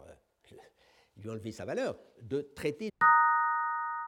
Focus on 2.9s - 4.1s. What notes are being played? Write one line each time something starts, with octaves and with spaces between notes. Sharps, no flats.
A#5 D#6 F#6 A#6